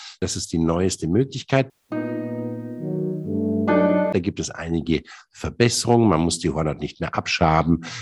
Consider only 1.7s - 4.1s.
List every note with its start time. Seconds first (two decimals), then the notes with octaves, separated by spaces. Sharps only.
1.92 A#2 B3 D#4
2.79 D#3 F#3
3.26 G2 A3
3.67 F#3 D4 D#4 A4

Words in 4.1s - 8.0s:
Da gibt es einige Verbesserungen. Man muss die Hornhaut nicht mehr abschaben.